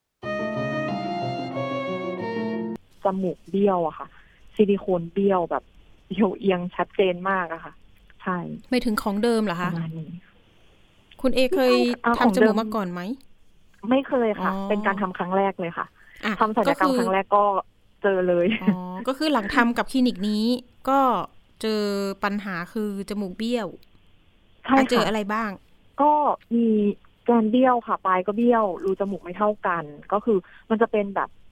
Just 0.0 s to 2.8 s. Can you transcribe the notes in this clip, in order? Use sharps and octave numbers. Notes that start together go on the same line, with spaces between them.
C#2 D#5
A3
C#3 D#5
D#4
C2 F5
F3
C3
C4
C3 C#5
C4
F#3
F4
A2 A#4
A3
F3